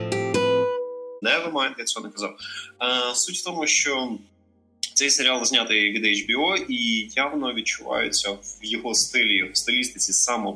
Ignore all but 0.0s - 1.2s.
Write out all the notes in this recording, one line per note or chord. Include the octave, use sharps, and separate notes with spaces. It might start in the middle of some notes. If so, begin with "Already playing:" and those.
Already playing: A2 F3 C4
G4
B4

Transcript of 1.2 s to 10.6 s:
Never mind, я цього не казав. А, Суть в тому, що Цей серіал знятий від HBO і явно відчувається в його стилі, в стилістиці з самого